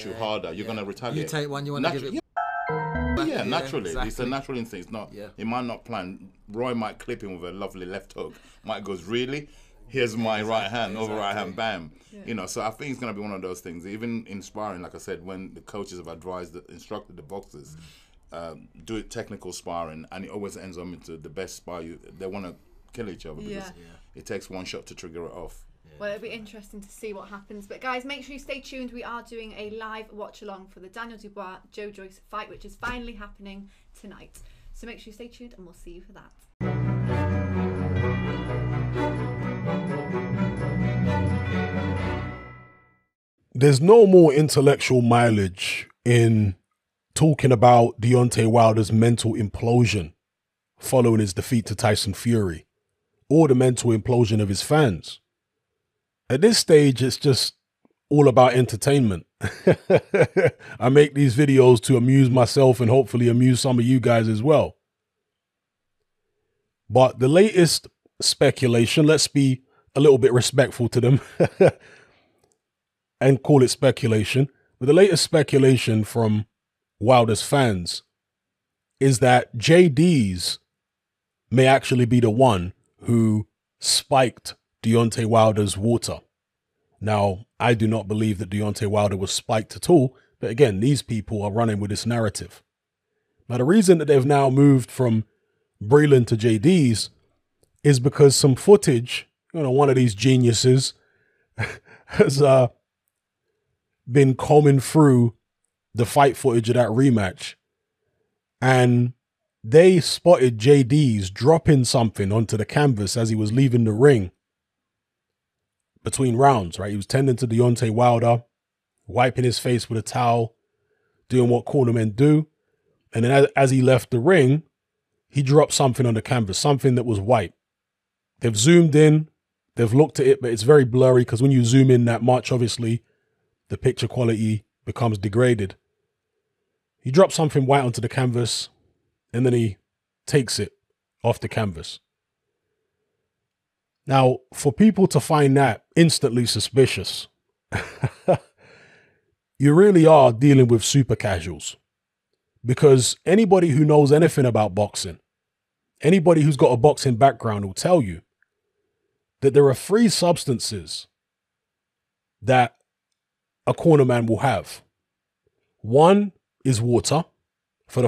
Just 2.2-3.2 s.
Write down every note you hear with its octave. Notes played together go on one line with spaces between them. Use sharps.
F5 F#5 G#5 A5 E6 G6
D#3 A#4 B5 G6 C7
A#5
D2 B3 E5 G6 B6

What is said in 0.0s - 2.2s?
you harder. You're yeah. gonna retaliate. You take one, you wanna give it yeah,